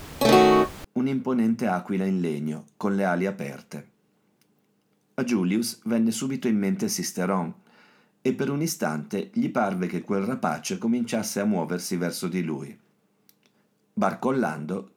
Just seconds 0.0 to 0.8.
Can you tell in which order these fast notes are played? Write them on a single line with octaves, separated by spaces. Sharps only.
C#4 A3 D#3 F#4